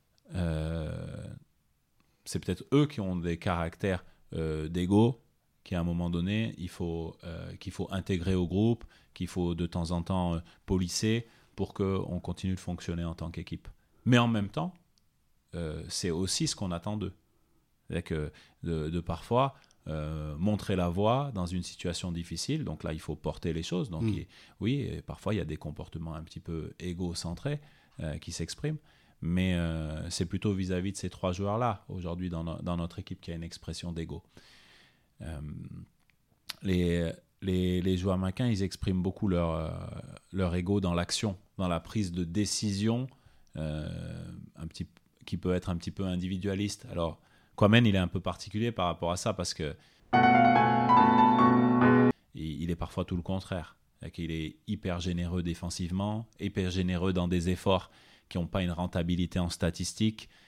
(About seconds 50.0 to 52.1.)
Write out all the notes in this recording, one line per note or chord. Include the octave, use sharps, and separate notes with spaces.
B2 A3 F#5
F#5
F5
F#5
B2 A3 G#5
B5
B2 A3 A5
A5
B2 A3 C#6
B2 G#3